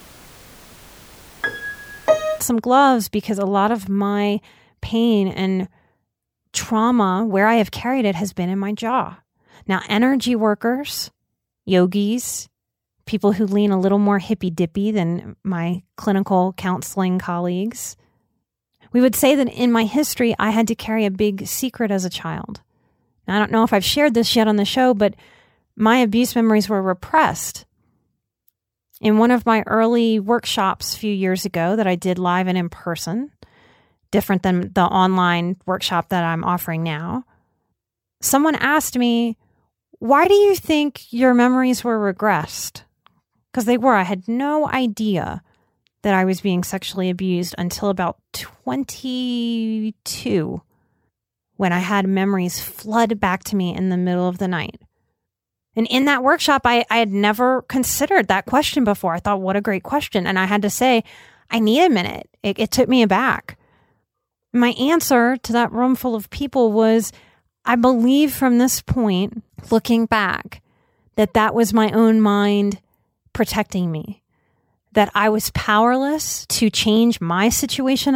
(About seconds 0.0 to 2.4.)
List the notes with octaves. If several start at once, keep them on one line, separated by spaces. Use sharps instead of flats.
G#6
D#5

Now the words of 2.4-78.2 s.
some gloves because a lot of my pain and trauma, where I have carried it, has been in my jaw. Now, energy workers, yogis, people who lean a little more hippy dippy than my clinical counseling colleagues, we would say that in my history, I had to carry a big secret as a child. Now, I don't know if I've shared this yet on the show, but my abuse memories were repressed. In one of my early workshops a few years ago that I did live and in person, different than the online workshop that I'm offering now, someone asked me, Why do you think your memories were regressed? Because they were. I had no idea that I was being sexually abused until about 22 when I had memories flood back to me in the middle of the night. And in that workshop, I, I had never considered that question before. I thought, what a great question. And I had to say, I need a minute. It, it took me aback. My answer to that room full of people was, I believe from this point, looking back, that that was my own mind protecting me that I was powerless to change my situation